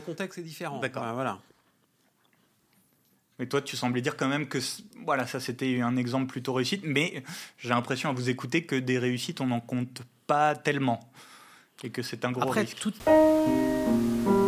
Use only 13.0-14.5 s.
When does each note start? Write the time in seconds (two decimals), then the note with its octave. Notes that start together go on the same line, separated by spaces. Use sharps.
13.07 D#4
13.46 C3
13.86 A#2
14.26 G3